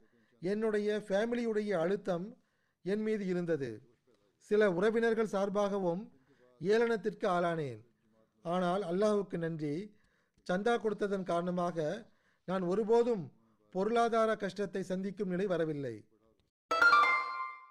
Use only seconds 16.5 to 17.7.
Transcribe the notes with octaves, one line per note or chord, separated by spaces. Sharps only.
E5
F6
D6
C6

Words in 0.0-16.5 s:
என்னுடைய ஃபேமிலியுடைய அழுத்தம் என் மீது இருந்தது. சில உறவினர்கள் சார்பாகவும் ஏளனத்திற்கு ஆளானேன். ஆனால் அல்லாஹுக்கு நன்றி. சந்தா கொடுத்ததன் காரணமாக நான் ஒருபோதும் பொருளாதார கஷ்டத்தை சந்திக்கும் நிலை வரவில்லை.